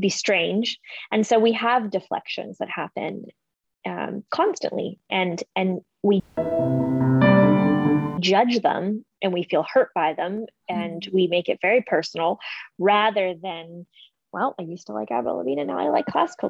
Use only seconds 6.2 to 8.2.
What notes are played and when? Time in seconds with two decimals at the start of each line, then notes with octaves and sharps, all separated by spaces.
6.37 E3 E5
6.59 C3
6.80 C3
7.00 C3
7.21 G3 D5
7.43 D3
7.64 D3
7.85 D3